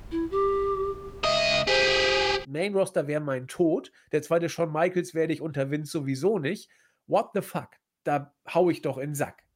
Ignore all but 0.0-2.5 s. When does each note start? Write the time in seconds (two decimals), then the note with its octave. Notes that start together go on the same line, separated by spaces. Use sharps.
0.11 E4
0.31 G4
1.24 C#2 D#5 E5
1.67 G4 G#4 C5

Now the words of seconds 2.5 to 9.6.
Main Roster wäre mein Tod. Der zweite Shawn Michaels werde ich unter Vince sowieso nicht. What the fuck? Da hau ich doch in den Sack.